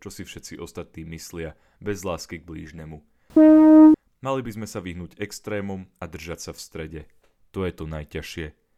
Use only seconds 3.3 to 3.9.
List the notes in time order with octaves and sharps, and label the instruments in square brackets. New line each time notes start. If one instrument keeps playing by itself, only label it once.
[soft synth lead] D#4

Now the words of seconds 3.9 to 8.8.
Mali by sme sa vyhnúť extrémom a držať sa v strede. To je to najťažšie.